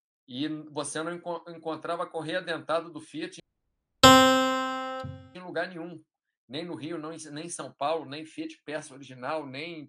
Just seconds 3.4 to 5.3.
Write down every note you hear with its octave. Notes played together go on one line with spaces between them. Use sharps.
C4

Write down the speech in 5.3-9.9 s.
em lugar nenhum. Nem no Rio, não, nem em São Paulo, nem Fiat peça original, nem